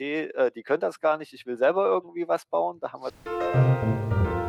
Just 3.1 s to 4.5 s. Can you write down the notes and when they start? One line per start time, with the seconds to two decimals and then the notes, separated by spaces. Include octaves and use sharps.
3.26 F4 A4
3.40 C5 D#5
3.54 C3 G4 A#4
3.82 A2
4.11 G2 G4 A#4
4.20 F2
4.24 F4 A4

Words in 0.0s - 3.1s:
äh, die können das gar nicht, ich will selber irgendwie was bauen, da haben wir